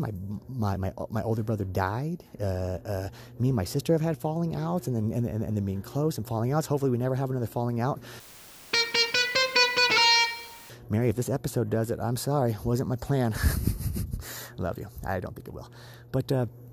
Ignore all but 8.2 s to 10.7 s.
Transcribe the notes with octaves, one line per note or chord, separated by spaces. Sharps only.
A#4
A#4
B4
C5
B4
B4
A4
A#4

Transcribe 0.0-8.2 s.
My my my, my older brother died. Uh, uh, me and my sister have had falling outs, and then and, and, and then being close and falling outs. Hopefully, we never have another falling out.